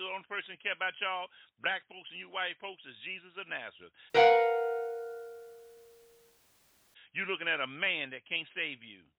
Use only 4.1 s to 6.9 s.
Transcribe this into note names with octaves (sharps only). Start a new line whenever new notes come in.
A#4 B4 F5 F#5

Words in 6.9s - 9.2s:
You're looking at a man that can't save you.